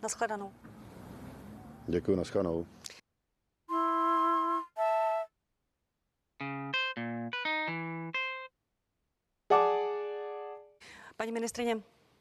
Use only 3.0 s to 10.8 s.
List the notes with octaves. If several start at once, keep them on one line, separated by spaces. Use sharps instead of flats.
E4 C6
E5 A5
C#3
C5
A#2
B4
D#4
E3
C5
G#4 D5 F#5 A5 D6